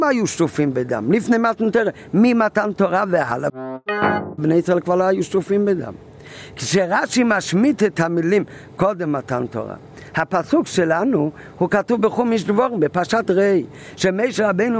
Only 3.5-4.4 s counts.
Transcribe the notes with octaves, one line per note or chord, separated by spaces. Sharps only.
C3
G#3 G#4 D#5 F#6
G#1 F#2 F3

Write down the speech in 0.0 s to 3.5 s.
היו שטופים בדם, לפני מתן תורה, ממתן תורה והלאה